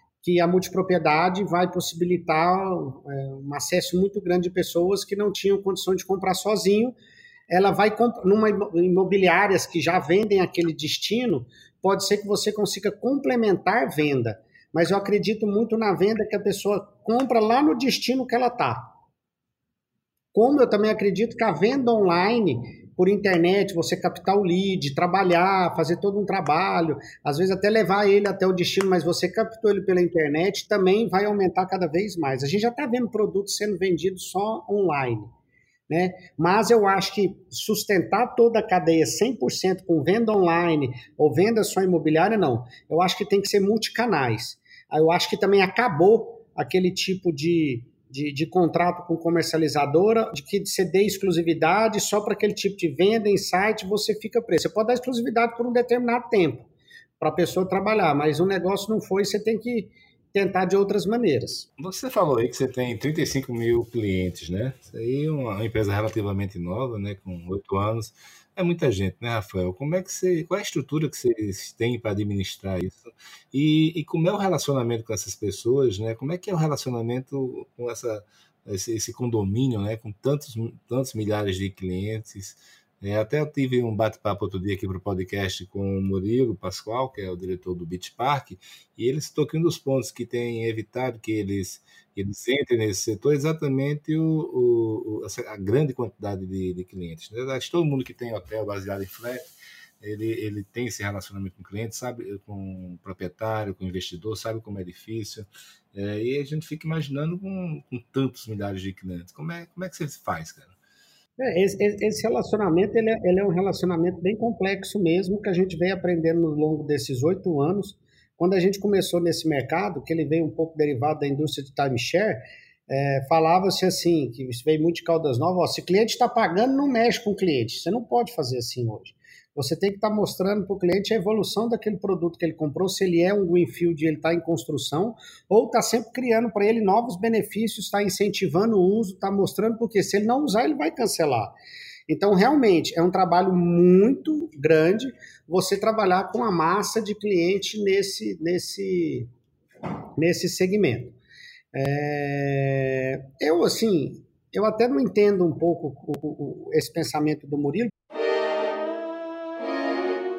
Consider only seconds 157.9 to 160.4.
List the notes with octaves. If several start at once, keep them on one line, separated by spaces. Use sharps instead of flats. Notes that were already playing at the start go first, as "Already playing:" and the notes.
A3 D4 D#4 G4 A#4 D#5
E4
A#3 C#4 F4 A#4 D#5
F#4